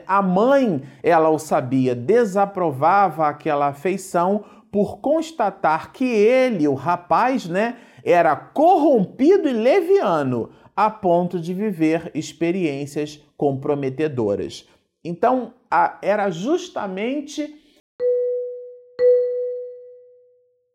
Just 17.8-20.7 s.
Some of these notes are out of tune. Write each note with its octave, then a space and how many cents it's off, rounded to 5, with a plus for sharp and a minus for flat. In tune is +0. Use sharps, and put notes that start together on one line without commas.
B4 -5
B4 +0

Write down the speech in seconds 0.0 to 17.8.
A mãe, ela o sabia, desaprovava aquela afeição por constatar que ele, o rapaz, né, era corrompido e leviano a ponto de viver experiências comprometedoras. Então, a, era justamente